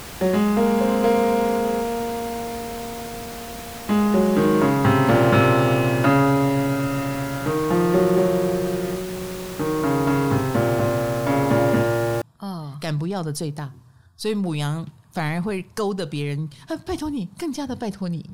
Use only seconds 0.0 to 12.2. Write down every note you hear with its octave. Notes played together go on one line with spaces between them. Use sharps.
F#3
G#3
A#3
C4
A#3
G#3
F#3
D#3
C#3
C3
A#2
C3
C#3
D#3
F3
F#3
F#3
D#3
C#3
C#3
C3
A#2
A#2
C#3
A#2
A#2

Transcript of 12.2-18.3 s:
嗯，敢不要的最大。所以母羊反而会勾得别人啊，拜托你，更加的拜托你，